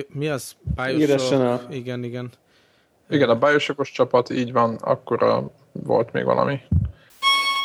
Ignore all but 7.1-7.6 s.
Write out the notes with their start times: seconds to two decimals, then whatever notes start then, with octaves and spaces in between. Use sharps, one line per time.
7.23 C#6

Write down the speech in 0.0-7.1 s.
mi az? Irrational. Igen, igen. Igen, a bajosokos csapat, így van, akkor volt még valami.